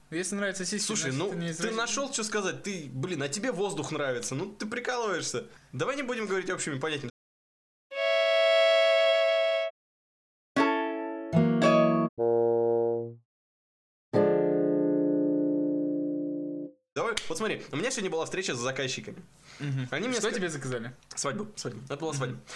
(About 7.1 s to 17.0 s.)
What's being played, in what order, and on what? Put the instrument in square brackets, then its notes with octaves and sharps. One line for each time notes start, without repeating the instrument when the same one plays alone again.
[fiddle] C#5 E5
[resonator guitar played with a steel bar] C#4 E4 A4
[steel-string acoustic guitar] E3 F#3 A#3
[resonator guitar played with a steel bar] E4 C#5 D#5
[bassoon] A#2
[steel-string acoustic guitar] D3 F3 G#3 D4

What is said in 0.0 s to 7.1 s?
Если нравятся сиськи, Слушай, ну ты нашел, что сказать. Ты, блин, а тебе воздух нравится. Ну ты прикалываешься. Давай не будем говорить общими понятиями.